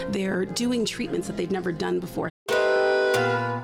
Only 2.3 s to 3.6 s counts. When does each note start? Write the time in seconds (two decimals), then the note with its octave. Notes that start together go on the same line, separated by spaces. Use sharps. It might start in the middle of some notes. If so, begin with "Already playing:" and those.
2.49 A3 C4 D#4 G4 B4
3.14 A#2 B3 F5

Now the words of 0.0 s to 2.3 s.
They're doing treatments that they've never done before.